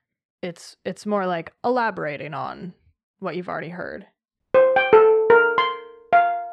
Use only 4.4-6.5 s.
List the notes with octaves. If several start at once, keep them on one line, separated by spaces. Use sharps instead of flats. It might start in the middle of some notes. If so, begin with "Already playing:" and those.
C5
G5
A4
A#4
C6
F5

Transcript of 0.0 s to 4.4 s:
it's it's more like elaborating on what you've already heard.